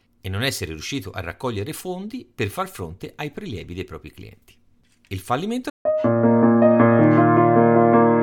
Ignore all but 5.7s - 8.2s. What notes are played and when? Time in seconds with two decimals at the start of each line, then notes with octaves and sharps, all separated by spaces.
5.85 D#5
6.04 A#2
6.23 A#3
6.42 A#2
6.62 D#5
6.79 A#2
6.99 D#3
7.17 F4
7.37 F4
7.56 A#3
7.75 F4
7.93 A#3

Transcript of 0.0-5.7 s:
e non essere riuscito a raccogliere fondi per far fronte ai prelievi dei propri clienti. Il fallimento